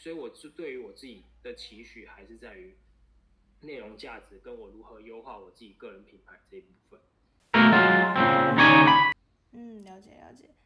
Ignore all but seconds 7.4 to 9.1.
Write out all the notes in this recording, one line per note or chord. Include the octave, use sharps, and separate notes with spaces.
B2 A3 A#3 A#4
F#3 G#3 F4
A#2 C#3 C4
D#2 C#3 D#4 C#5 D5 G#5
B5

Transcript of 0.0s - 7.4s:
所以，我是对于我自己的期许还是在于。内容价值跟我如何优化我自己个人品牌这一部分。